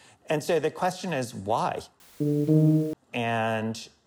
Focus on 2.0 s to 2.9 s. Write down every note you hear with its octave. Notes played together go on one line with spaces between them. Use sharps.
D3
D#3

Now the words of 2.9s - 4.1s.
And